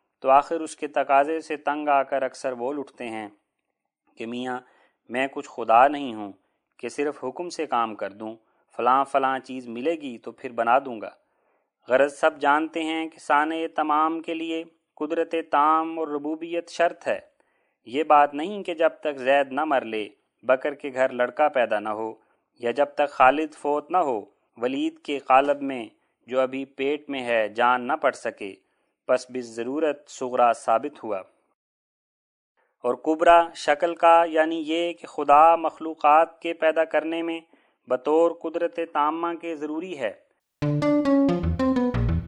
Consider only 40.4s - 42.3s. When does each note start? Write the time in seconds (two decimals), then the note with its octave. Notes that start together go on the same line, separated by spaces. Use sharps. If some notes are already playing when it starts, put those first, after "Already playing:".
40.62 D3
40.82 D4
41.05 C#4
41.29 F3
41.43 E2
41.59 C4
41.76 B3
41.94 A#1
42.09 E2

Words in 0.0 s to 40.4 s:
تو آخر اس کے تقاضے سے تنگ آ کر اکثر بول اٹھتے ہیں کہ میاں، میں کچھ خدا نہیں ہوں کہ صرف حکم سے کام کر دوں، فلاں فلاں چیز ملے گی تو پھر بنا دوں گا۔ غرض سب جانتے ہیں کہ سانے تمام کے لیے قدرت تام اور ربوبیت شرط ہے۔ یہ بات نہیں کہ جب تک زید نہ مر لے بکر کے گھر لڑکا پیدا نہ ہو یا جب تک خالد فوت نہ ہو، ولید کے قالب میں جو ابھی پیٹ میں ہے جان نہ پڑ سکے بس بس ضرورت سغرا ثابت ہوا۔ اور کبرا شکل کا یعنی یہ کہ خدا مخلوقات کے پیدا کرنے میں بطور قدرت تامہ کے ضروری ہے،